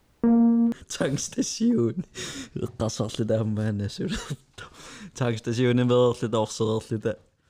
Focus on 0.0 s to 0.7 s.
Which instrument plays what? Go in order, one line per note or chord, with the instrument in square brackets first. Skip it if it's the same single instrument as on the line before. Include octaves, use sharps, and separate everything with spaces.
[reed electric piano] A#3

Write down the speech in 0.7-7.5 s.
тангстасиун эққарсарлута аммаанасулерто тангстасиунемерерлут орсерерлута